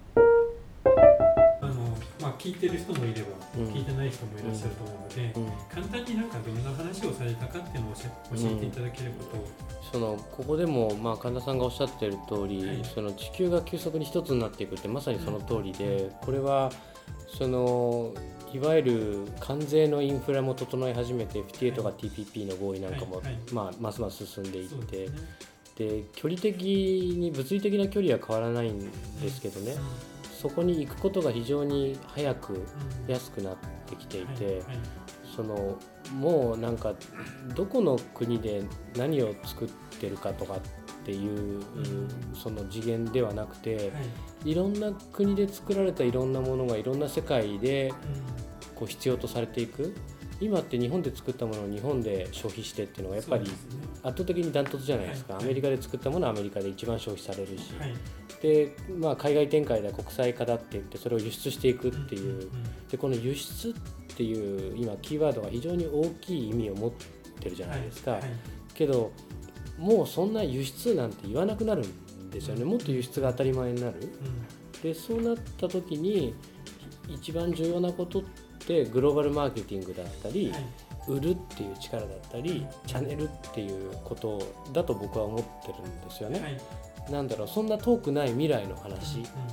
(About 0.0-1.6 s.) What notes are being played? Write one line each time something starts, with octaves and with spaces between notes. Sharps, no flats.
A#4
C5
E5
D5
E5
E5